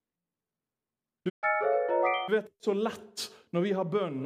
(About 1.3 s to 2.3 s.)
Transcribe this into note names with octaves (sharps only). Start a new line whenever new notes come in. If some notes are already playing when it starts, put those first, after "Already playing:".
D#5 G#5 E6 F6 A6 C#7
G#4 A4 C5 C#5 E5 F5
B4
F4 B4 C#5 D#5 A#5
F#5 D6 D#6 B6 C7 D7
G7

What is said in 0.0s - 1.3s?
Du